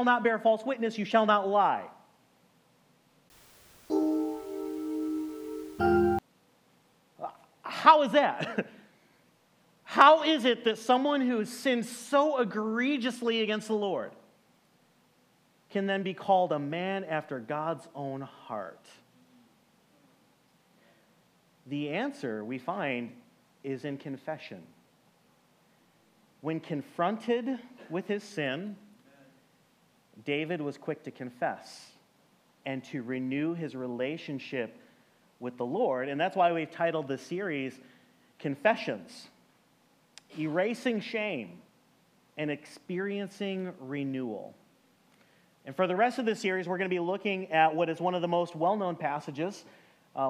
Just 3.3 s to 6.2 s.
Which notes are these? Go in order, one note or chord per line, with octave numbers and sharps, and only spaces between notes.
D#4 G4 A4
E2 G#2 G#3 F4 G5 F6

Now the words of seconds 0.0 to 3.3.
not bear false witness, you shall not lie.